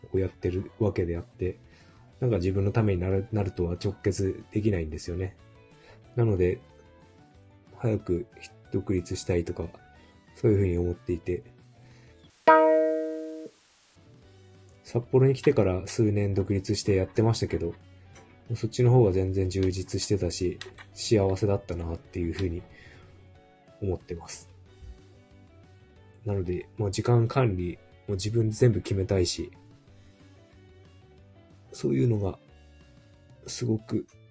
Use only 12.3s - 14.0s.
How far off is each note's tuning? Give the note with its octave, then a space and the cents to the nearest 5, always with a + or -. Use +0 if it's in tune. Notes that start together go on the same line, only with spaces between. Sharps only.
D#4 +25 A#4 +35